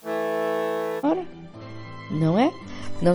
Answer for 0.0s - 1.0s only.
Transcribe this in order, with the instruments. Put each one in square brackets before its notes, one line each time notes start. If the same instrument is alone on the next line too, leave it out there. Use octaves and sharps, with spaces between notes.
[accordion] E3 A3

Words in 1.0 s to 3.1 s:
hora. Não é? Não